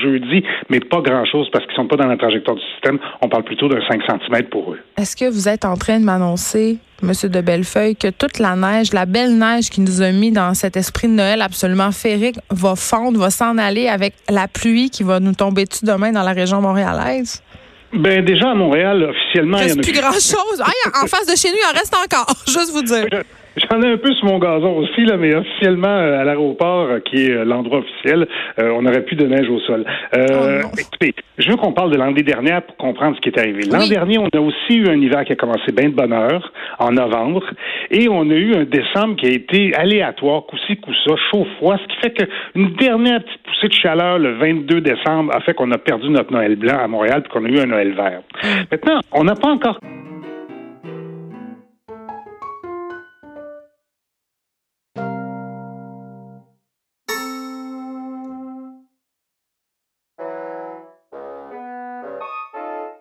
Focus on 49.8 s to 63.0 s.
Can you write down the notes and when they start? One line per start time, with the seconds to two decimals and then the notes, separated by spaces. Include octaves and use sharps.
49.82 G2 C3 D#3 D#4
50.05 F2 D#3
50.22 D#4 E4 F#4 G4 A#4
50.49 B2 C#4 E4 G4
50.83 E3 E4 G4 A#4 B4
51.31 A2 B3
51.88 A3
52.09 G#5
52.26 G#4
52.42 C#6
52.63 F4
52.90 F#6
53.23 D4
53.36 D5
54.96 C3 G3 A#4 F5
57.09 C4 A4 A#5 C#6
60.19 E3 F#3
61.12 C#2
61.51 B3
62.02 G2 C#3
62.21 A5 C#6 D#6
62.54 C#4 D#4 F4 A4